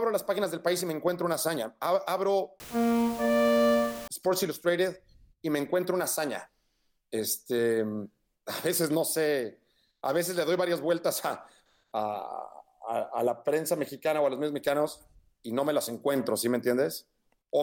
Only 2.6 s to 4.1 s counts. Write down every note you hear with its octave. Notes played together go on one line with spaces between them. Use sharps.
A#3
A#3 D5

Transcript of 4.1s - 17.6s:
Sports Illustrated y me encuentro una hazaña. Este, a veces no sé, a veces le doy varias vueltas a, a, la prensa mexicana o a los medios mexicanos y no me las encuentro, ¿sí me entiendes? O